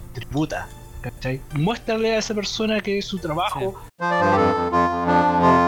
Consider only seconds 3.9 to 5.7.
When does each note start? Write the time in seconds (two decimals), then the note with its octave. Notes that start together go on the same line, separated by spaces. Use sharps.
4.00 F3 C5
4.11 D5
4.19 G2 C5
4.31 G4
4.36 F2 A4
4.54 F2
4.71 F2 F4
4.90 F2
5.06 F3 D4
5.25 F2
5.42 C3 F4